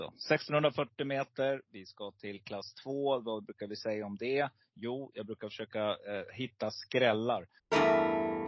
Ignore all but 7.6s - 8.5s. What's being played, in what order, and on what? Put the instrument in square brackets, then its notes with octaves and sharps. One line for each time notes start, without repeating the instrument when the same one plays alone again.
[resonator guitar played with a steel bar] E2 G2 E3 A3 A#4